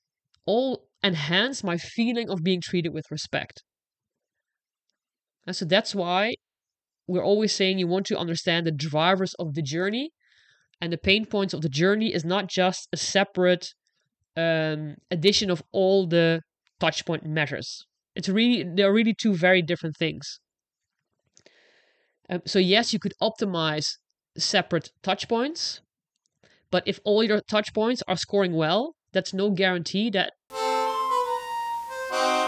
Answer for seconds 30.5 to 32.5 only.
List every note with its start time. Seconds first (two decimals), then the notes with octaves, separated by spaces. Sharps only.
30.52 C4 A4
30.87 C6
31.10 B4
31.26 A#5
31.89 C5
32.11 C4 D#4 F#4